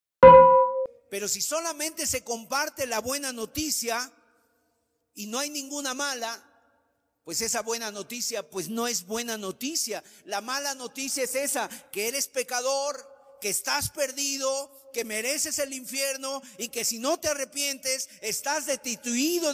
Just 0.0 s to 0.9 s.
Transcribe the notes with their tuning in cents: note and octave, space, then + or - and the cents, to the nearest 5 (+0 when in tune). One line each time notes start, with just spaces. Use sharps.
C5 +0 B5 +0